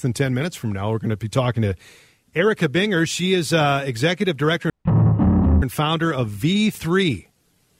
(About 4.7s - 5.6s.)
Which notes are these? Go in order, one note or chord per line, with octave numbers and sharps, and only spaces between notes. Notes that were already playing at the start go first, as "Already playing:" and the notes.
A2 D3 E3 F3
F2 F#3 A3 D4
D#2 G3 C4